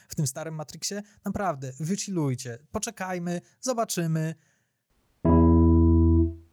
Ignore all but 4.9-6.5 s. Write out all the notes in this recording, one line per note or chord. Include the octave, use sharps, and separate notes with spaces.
E2 E4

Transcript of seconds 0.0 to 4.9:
w tym starym Matrixie. Naprawdę, wychillujcie, poczekajmy, zobaczymy.